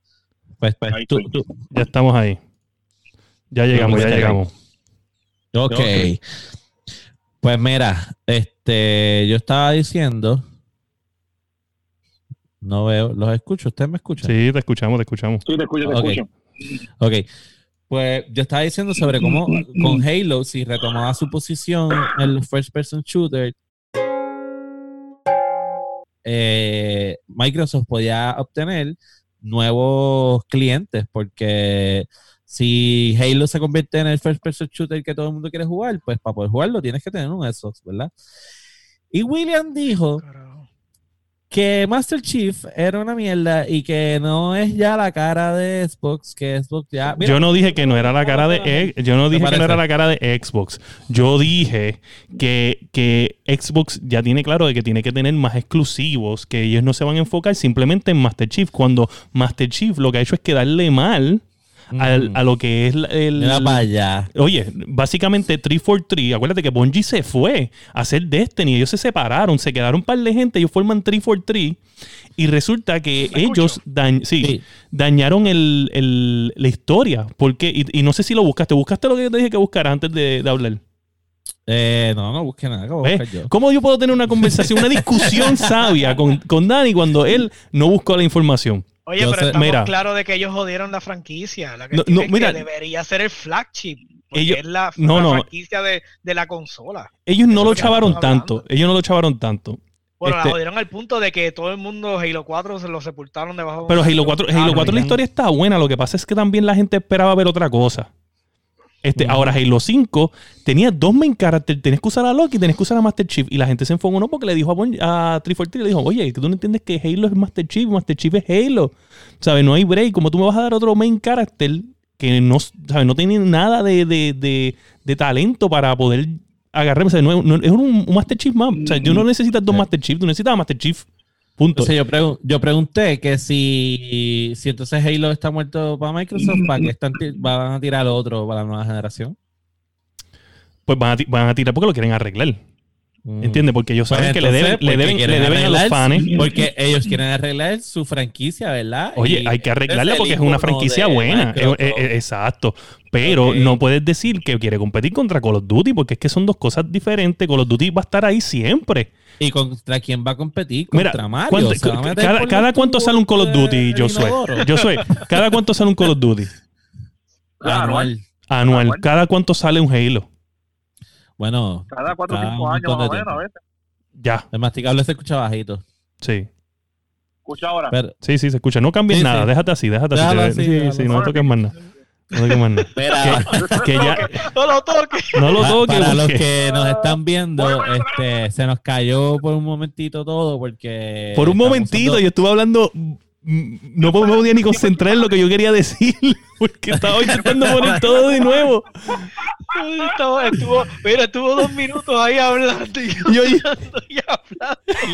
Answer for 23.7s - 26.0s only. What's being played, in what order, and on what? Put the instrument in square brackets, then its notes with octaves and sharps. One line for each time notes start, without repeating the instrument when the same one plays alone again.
[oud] C#4 G#4 C5
[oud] F3 [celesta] C#5 G5 G#5